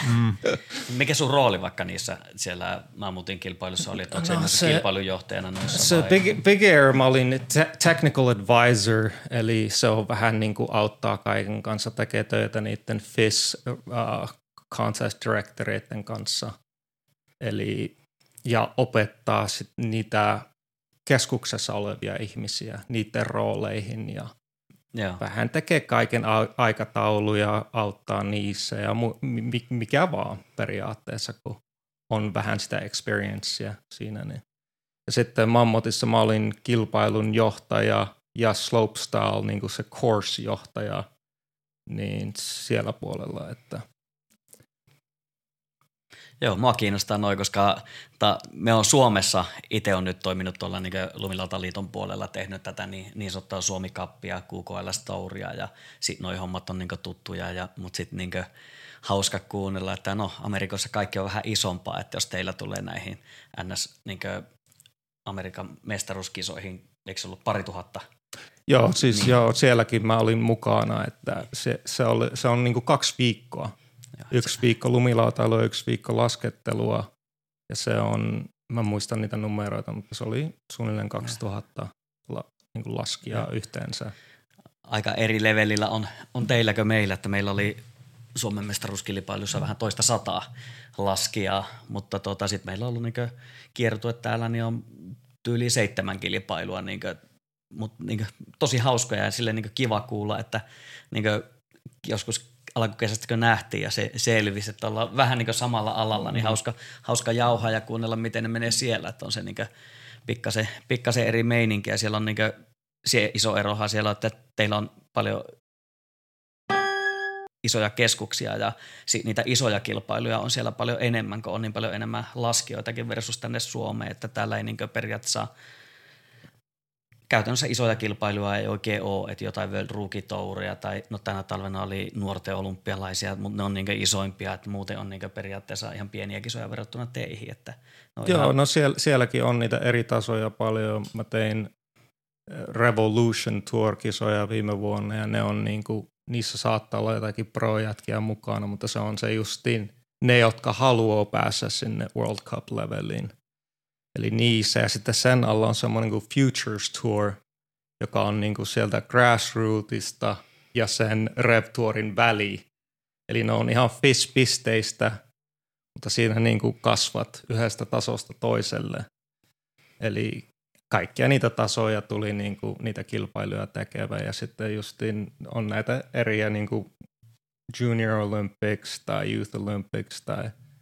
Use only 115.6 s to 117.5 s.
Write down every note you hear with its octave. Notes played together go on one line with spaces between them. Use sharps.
G4 G#6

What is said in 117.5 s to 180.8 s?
isoja keskuksia ja niitä isoja kilpailuja on siellä paljon enemmän, kun on niin paljon enemmän laskijoitakin versus tänne Suomeen, että täällä ei niin periaatteessa– käytännössä isoja kilpailuja ei oikein ole, että jotain World Rookie Touria tai no tänä talvena oli nuorten olympialaisia, mutta ne on niin isoimpia, että muuten on niin periaatteessa ihan pieniä kisoja verrattuna teihin. Että Joo, ihan... no siellä, sielläkin on niitä eri tasoja paljon. Mä tein eh, Revolution Tour-kisoja viime vuonna ja ne on niin kuin, niissä saattaa olla jotakin pro-jätkiä mukana, mutta se on se justiin ne, jotka haluaa päästä sinne World Cup-leveliin. Eli niissä ja sitten sen alla on semmoinen kuin Futures Tour, joka on niin kuin sieltä grassrootista ja sen Rev Tourin väli. Eli ne on ihan FIS-pisteistä, mutta siinä niin kuin kasvat yhdestä tasosta toiselle. Eli kaikkia niitä tasoja tuli niin kuin niitä kilpailuja tekevä ja sitten justiin on näitä eriä niin kuin Junior Olympics tai Youth Olympics tai–